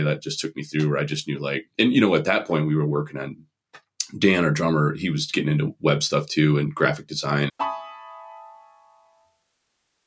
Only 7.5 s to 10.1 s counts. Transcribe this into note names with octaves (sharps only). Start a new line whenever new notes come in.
E5 G#5 A5 B5 C#6 D#6